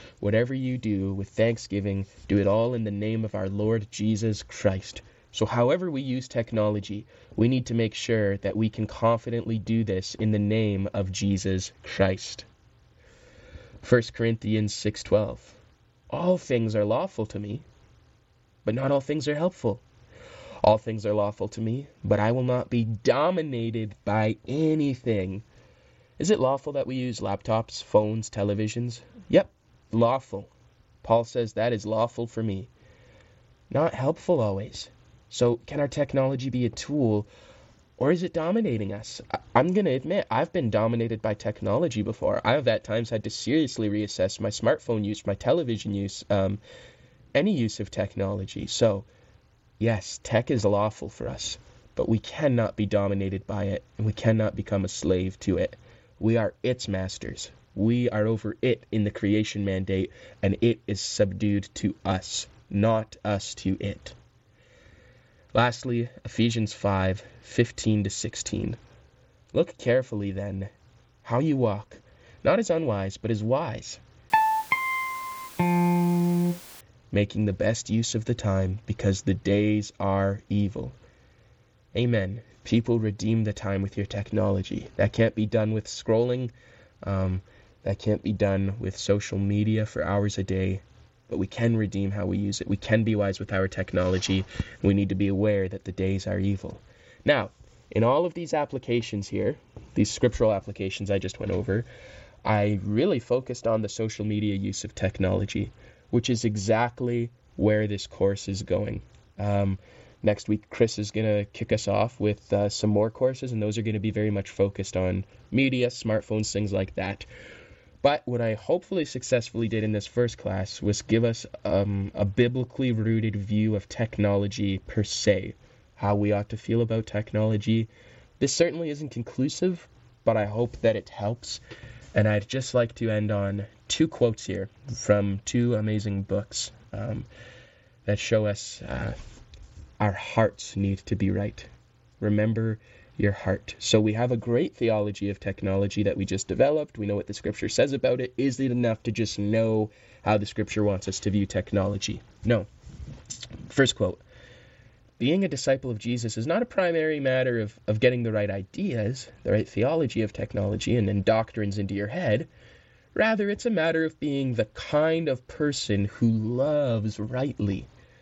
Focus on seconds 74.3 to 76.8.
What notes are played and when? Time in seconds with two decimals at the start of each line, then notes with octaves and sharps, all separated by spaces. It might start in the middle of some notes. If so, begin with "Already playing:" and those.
74.34 A5
74.72 C6
75.59 F3